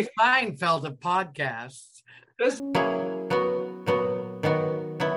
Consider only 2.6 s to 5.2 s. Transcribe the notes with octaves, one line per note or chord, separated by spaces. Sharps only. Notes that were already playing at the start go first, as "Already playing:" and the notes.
Already playing: C#4
F#3 A#3 E4 G#4
F#3 B3 F#4
A#2 F#3 B3 F#4
D#3 F#3 B3 F#4
F#3 B3 E4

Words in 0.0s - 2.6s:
the Seinfeld of podcasts. This